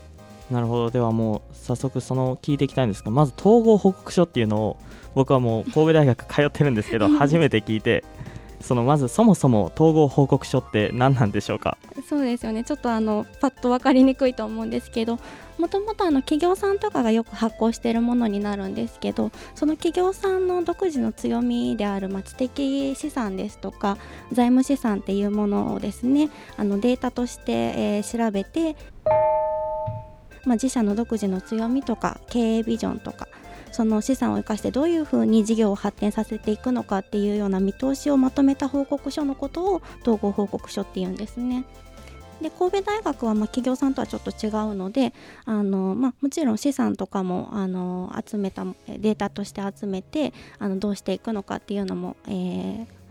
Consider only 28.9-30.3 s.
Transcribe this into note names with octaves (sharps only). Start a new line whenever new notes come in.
D#5 A5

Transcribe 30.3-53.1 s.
まあ、自社の独自の強みとか経営ビジョンとかその資産を生かしてどういうふうに事業を発展させていくのかっていうような見通しをまとめた報告書のことを統合報告書っていうんですね。で神戸大学はま企業さんとはちょっと違うのであの、まあ、もちろん資産とかもあの集めたデータとして集めてあのどうしていくのかっていうのも、えー、